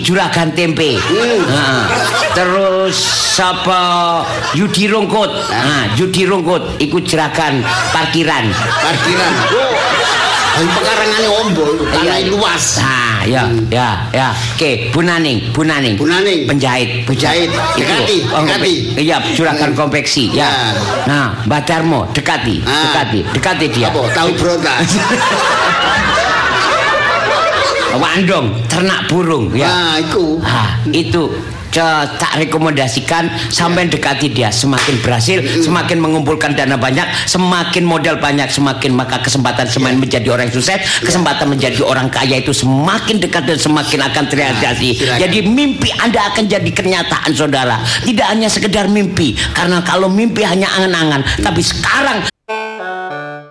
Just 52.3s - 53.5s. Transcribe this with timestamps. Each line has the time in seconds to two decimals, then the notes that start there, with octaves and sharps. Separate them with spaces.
52.49 A3
52.79 F#3
53.10 D3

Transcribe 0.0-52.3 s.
juragan tempe. Hmm. Nah, terus siapa Yudi Rungkut. Nah, Yudi Rungkut ikut juragan parkiran. Parkiran. Oh. Yang pekarangane ombol, tanah Iya. luas. Nah, ya, ya, ya. Oke, Naning, Bu Naning. Penjahit, Penjahit. Dekati, Oh, dekati. Iya, juragan konveksi, ya. Ya. Nah, Mbak Darmo, dekati, Ah. dekati, dekati dia. Apa? Tahu brota. Wandong, ternak burung, ya. Nah, iku. Ah, itu tak rekomendasikan sampai dekati dia semakin berhasil semakin mengumpulkan dana banyak semakin modal banyak semakin maka kesempatan semakin menjadi orang sukses kesempatan menjadi orang kaya itu semakin dekat dan semakin akan terrealisasi silakan. jadi mimpi anda akan jadi kenyataan saudara tidak hanya sekedar mimpi karena kalau mimpi hanya angan-angan tapi sekarang